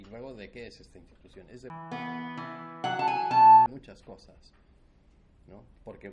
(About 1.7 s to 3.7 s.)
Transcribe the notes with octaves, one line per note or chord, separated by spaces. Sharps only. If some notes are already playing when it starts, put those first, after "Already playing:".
Already playing: E3
B3
E3
F#3 F#5
A5
G#5
B2 A5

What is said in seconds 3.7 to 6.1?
muchas cosas, ¿no? Porque